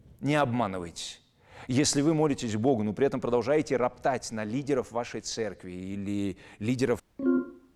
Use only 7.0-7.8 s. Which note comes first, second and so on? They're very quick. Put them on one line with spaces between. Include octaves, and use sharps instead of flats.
C#4 C4 F4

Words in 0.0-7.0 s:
не обманывайтесь. Если вы молитесь Богу, но при этом продолжаете роптать на лидеров вашей церкви или лидеров